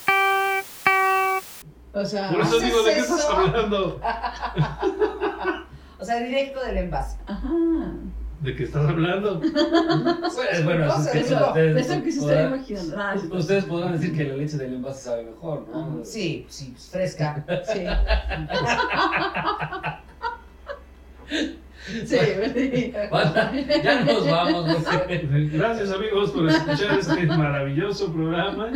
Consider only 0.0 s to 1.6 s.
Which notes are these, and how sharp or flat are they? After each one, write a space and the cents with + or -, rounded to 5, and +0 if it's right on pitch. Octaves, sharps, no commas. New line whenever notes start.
G4 -10
G4 -45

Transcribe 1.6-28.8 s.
O sea, Por eso ¿haces digo, ¿de qué estás hablando? o sea, directo del envase. ajá. ¿De qué estás hablando? Pues, bueno, eso es que Eso, ustedes, eso que se está podrán, imaginando. Ah, ustedes podrán decir que la leche del envase sabe mejor, ¿no? Sí, sí, fresca. Sí. Sí. Banda, ya nos vamos, porque Gracias amigos por escuchar este maravilloso programa.